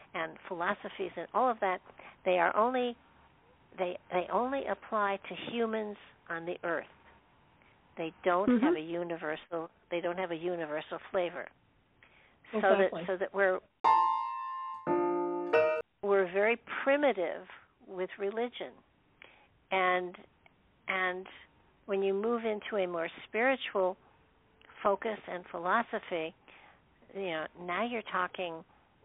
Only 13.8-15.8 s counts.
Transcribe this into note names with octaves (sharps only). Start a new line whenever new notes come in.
A5 A#5 C6
F3 D4
A#4 D#5 F#6 E7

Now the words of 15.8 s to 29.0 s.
we're very primitive with religion and and when you move into a more spiritual focus and philosophy you know, now you're talking